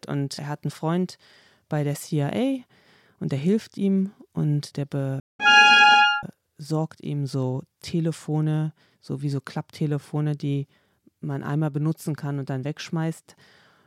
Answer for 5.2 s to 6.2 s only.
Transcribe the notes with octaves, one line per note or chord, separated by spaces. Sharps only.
G#5 F6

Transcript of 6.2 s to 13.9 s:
besorgt ihm so Telefone, so wie so Klapptelefone, die man einmal benutzen kann und dann wegschmeißt.